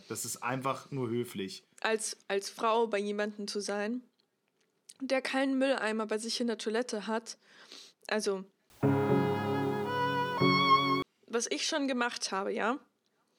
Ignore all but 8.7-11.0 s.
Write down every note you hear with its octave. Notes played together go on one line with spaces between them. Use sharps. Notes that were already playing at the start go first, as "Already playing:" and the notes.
G#2 C#3 G#4
C#3 F#3
B4
C#3 F#3 C#6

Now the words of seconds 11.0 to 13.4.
was ich schon gemacht habe, ja.